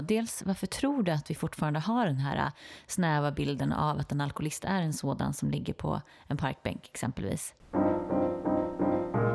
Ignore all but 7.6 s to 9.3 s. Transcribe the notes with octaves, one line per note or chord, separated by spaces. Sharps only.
G2 F3 C4 D#4
G2 F3 C4 D#4
G2 F3 C4 D#4
G2 F3 C4 D#4
A#2 G#3